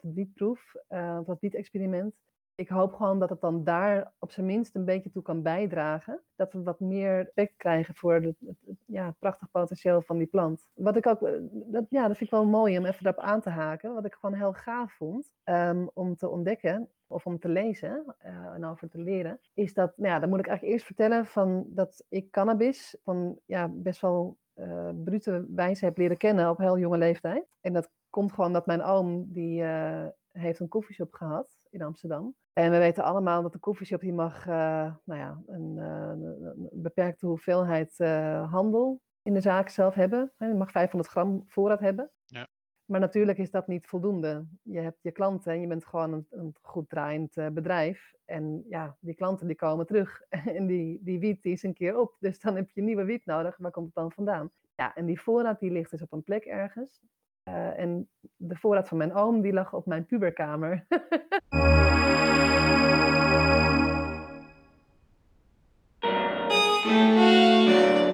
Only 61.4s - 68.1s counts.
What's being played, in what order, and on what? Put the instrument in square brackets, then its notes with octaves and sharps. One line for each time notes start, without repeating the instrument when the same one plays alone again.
[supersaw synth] D#2 C#4 D#7
[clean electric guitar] B1 G2 A#4
[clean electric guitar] G#4 [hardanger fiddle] D#6
[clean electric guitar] A2 A3 [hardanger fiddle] G4 A4
[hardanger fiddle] F#4 F5
[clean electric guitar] F#2 D3 F#3 [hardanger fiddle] D5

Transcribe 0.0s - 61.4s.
de wietproef, dat wietexperiment ik hoop gewoon dat het dan daar op zijn minst een beetje toe kan bijdragen. Dat we wat meer respect krijgen voor het, ja, prachtig potentieel van die plant. Wat ik ook, dat, ja, dat vind ik wel mooi om even daarop aan te haken. Wat ik gewoon heel gaaf vond um, om te ontdekken of om te lezen uh, en over te leren, is dat, nou ja, dan moet ik eigenlijk eerst vertellen van dat ik cannabis van ja, best wel uh, brute wijze heb leren kennen op heel jonge leeftijd. En dat komt gewoon dat mijn oom, die uh, heeft een koffieshop gehad in Amsterdam. En we weten allemaal dat de koffieshop die mag uh, nou ja, een, uh, een, beperkte hoeveelheid uh, handel in de zaak zelf hebben. Je mag 500 gram voorraad hebben. Ja. Maar natuurlijk is dat niet voldoende. Je hebt je klanten en je bent gewoon een, een goed draaiend bedrijf. En ja, die klanten die komen terug. En die, die wiet die is een keer op. Dus dan heb je nieuwe wiet nodig. Waar komt het dan vandaan? Ja, en die voorraad die ligt dus op een plek ergens. En de voorraad van mijn oom die lag op mijn puberkamer.